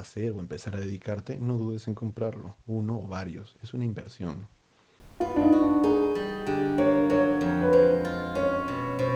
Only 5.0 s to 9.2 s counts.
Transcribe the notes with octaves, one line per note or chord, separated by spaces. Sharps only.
B3 F4
D4
D#4
F#4
D4
D#4 G#4
G3
D3 G4
A#3 C#5
F#3 C#5
F2
B4
G#3 C5
F4
C#4 C#5
B2
B2 C5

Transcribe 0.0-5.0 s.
hacer o empezar a dedicarte, no dudes en comprarlo, uno o varios, es una inversión.